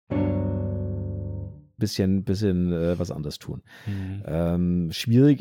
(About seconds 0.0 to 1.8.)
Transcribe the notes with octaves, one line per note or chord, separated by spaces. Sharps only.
D2 G2 B2 F#3 D4 C#5